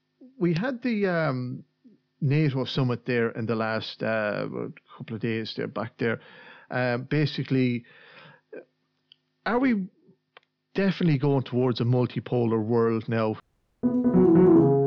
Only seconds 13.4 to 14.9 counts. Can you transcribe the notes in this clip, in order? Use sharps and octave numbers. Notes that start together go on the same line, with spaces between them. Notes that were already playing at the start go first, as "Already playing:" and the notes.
B3
B3
F#3
E3
F#3
E3
C#3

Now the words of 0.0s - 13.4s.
we had the um, NATO summit there in the last uh, couple of days there back there. Um, basically, are we definitely going towards a multipolar world now.